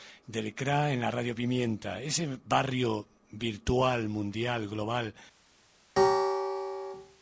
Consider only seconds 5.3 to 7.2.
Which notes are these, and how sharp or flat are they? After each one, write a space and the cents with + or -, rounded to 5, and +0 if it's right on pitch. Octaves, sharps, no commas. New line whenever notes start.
C#4 +10 G4 -20 A#5 +0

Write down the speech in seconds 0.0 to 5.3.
del CRA en la Radio Pimienta, ese barrio virtual, mundial, global,